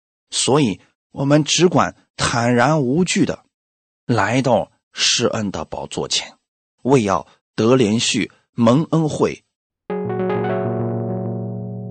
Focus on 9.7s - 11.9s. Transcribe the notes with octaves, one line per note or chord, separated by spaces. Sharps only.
F#3 G#4
A#2 F#4
F#3
G#4
A#2
F#5
F#3 C#5 E5
A#2
A#2
A#2
F#3
A#2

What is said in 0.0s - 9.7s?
所以我们只管坦然无惧的来到施恩的宝座前，为要得连续蒙恩惠，